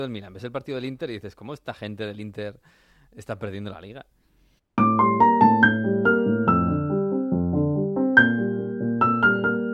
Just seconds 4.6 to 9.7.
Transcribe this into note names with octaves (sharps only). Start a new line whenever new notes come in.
A2 D6
G3 C6
A#3 A#5
A2 A5
A2 G6
G3
A#3 F6
A2
F2 E6
D3
G3
C4
F2
D3
G3
C4
A#2 G6
G3
A#3
A#2
A#2 E6
G3 F6
A#3 F6